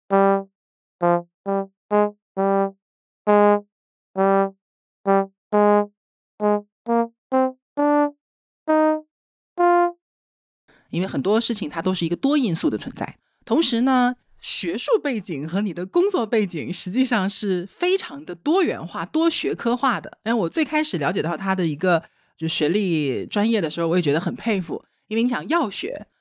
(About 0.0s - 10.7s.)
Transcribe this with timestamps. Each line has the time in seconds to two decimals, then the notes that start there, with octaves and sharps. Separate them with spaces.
0.12 G3
1.02 F3
1.47 G3
1.91 G#3
2.37 G3
3.27 G#3
4.17 G3
5.07 G3
5.53 G#3
6.42 G#3
6.88 A#3
7.32 C4
7.77 D4
8.68 D#4
9.58 F4